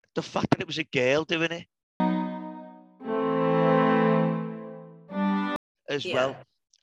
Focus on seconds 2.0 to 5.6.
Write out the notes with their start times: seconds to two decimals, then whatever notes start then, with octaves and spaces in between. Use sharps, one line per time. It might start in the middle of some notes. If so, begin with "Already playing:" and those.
Already playing: F#3 B3 D#4
3.05 E3 A3 C4
5.11 G3 B3 D4